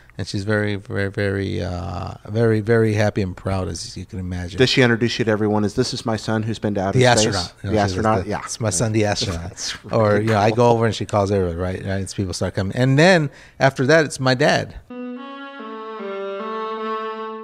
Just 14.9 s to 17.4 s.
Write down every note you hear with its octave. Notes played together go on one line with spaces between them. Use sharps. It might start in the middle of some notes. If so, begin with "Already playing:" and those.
Already playing: B3
C#4
A3
G3
A3
A3